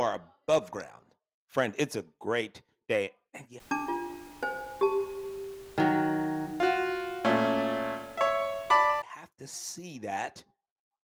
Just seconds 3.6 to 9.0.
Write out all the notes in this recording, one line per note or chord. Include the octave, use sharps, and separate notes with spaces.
D4 A5 D6
F4
C5 G#5
G4 A5
D#3 F#3
F4 F#4
A#2 A3 C#4
C#5 E5
D5 A5 B5 D6